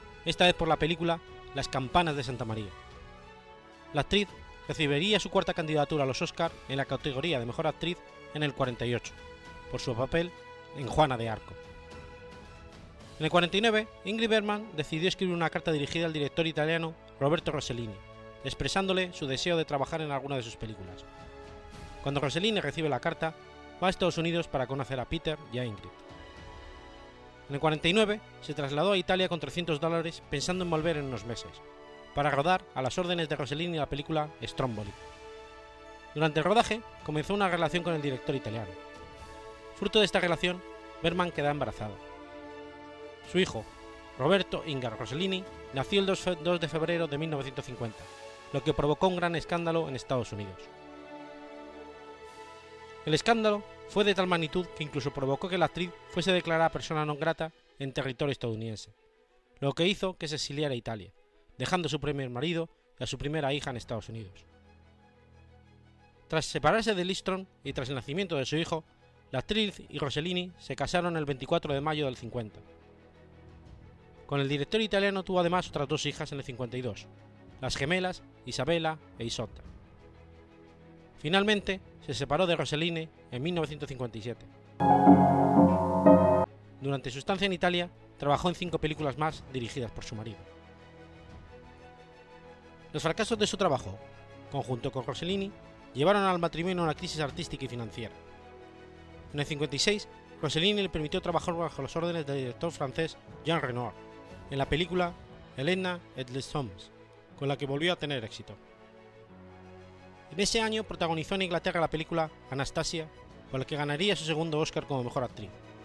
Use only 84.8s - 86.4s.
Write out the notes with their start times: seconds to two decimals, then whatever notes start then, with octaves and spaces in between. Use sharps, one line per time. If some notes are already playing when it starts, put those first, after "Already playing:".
Already playing: F#2 C#3 F3 G#5
84.90 F#5
85.06 F#2 C#3 F3 F5
85.56 F#2 F3
86.06 F#2 F3 D#5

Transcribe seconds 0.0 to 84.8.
esta vez por la película Las campanas de Santa María. La actriz recibiría su cuarta candidatura a los Oscars en la categoría de mejor actriz en el 48, por su papel en Juana de Arco. En el 49, Ingrid Bergman decidió escribir una carta dirigida al director italiano Roberto Rossellini, expresándole su deseo de trabajar en alguna de sus películas. Cuando Rossellini recibe la carta, va a Estados Unidos para conocer a Peter y a Ingrid. En el 49 se trasladó a Italia con 300 dólares pensando en volver en unos meses, para rodar a las órdenes de Rossellini la película Stromboli. Durante el rodaje comenzó una relación con el director italiano. Fruto de esta relación, Berman queda embarazada. Su hijo, Roberto Ingar Rossellini, nació el 2 de febrero de 1950 lo que provocó un gran escándalo en Estados Unidos. El escándalo fue de tal magnitud que incluso provocó que la actriz fuese declarada persona non grata en territorio estadounidense, lo que hizo que se exiliara a Italia, dejando a su primer marido y a su primera hija en Estados Unidos. Tras separarse de Listron y tras el nacimiento de su hijo, la actriz y Rossellini se casaron el 24 de mayo del 50. Con el director italiano tuvo además otras dos hijas en el 52, las gemelas Isabella e Isotta. Finalmente, se separó de Rossellini en 1957.